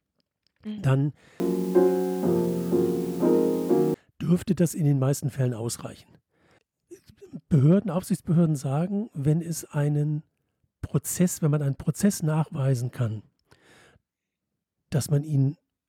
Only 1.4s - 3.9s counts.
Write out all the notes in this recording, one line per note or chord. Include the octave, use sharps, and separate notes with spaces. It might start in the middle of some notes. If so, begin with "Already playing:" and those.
Already playing: F#2 F3 A#3
F#3 C#4 F#4 C5
F2 C3 F3 A#3
F2 C#3 F#3 A#3 F4
F3 G#3 C4 D#4 A#4
D#3 F#3 A#3 C#4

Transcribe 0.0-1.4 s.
Mhm. Dann